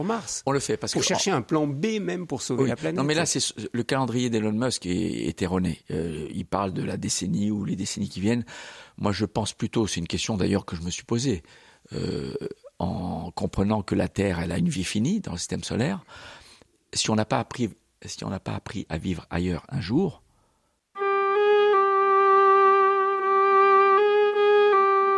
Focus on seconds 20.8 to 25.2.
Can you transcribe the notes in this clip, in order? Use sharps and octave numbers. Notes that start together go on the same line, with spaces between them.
G4
G#4
G4
G4
G#4
G#4
G4